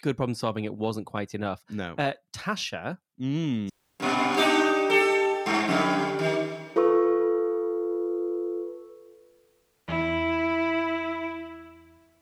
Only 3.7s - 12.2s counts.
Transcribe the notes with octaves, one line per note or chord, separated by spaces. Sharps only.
G2 A#2
D4 D#4 G4
G4 A4
G2
F2 D3 G3
D#3
F4 A4 B4 C#6 E6
E2 E4